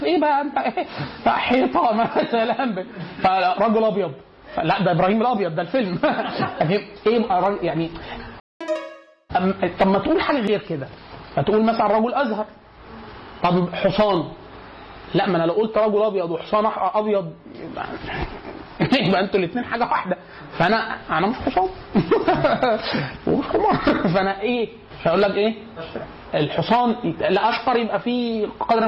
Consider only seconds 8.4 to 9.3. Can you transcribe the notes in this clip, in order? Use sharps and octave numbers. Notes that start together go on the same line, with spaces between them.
E4
D#5
C#5